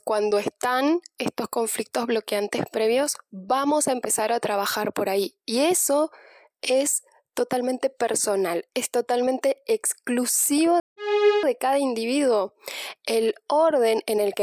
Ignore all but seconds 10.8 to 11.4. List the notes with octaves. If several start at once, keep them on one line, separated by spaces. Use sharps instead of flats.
G#4